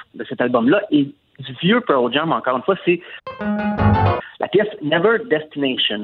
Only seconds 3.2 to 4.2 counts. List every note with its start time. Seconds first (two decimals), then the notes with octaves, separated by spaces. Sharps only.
3.27 C5
3.41 G#3
3.59 G#3 G#4
3.78 G#1 F2 G#3 G#4 C#5
3.94 G1 C4 A4 F#5 A5
4.06 F4 B4 C#5 D#5 F5